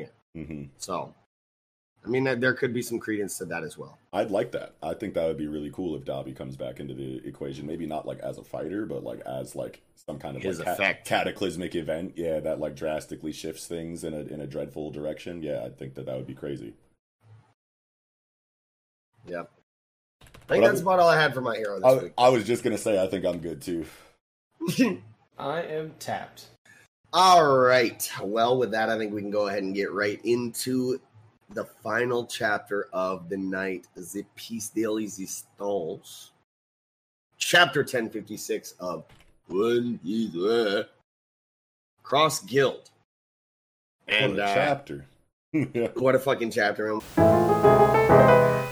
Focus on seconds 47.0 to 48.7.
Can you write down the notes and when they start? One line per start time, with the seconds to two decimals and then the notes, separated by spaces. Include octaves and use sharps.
47.17 A2 E3 G#3 E4
47.32 F4
47.49 G#4
47.63 D2 C3 G#3 G#4
47.79 G#4
47.94 A4
48.09 E2 C3 G#3 B4
48.19 C5
48.28 B4